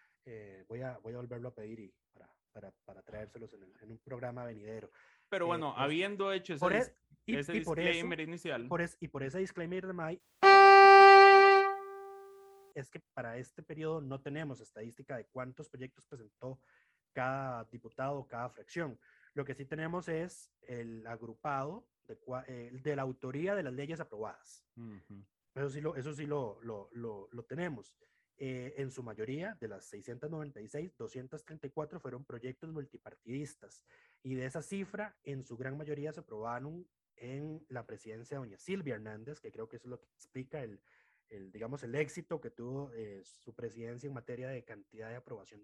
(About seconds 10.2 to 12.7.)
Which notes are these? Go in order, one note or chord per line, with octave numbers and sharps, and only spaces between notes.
G4